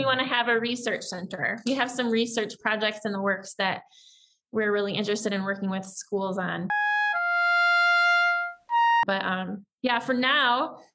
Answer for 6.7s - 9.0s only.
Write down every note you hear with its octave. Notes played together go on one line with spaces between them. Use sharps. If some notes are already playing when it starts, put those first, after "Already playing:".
Already playing: G#5
F5
A#5